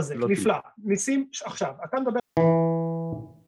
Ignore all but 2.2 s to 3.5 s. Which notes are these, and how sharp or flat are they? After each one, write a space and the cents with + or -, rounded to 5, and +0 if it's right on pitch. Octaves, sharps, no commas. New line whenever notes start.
E3 +0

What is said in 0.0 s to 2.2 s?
הזה, לא נפלא. ניסים, ש- עכשיו, אתה מדבר